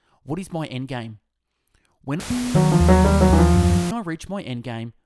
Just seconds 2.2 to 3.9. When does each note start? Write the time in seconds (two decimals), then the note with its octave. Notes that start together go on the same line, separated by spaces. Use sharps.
2.30 B3
2.55 D#3 F#3
2.72 F3
2.80 D#2
2.88 F#3
3.04 D#2 G3
3.21 F#3
3.29 D#2 E3
3.38 F3
3.54 F#2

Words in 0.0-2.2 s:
What is my end game? When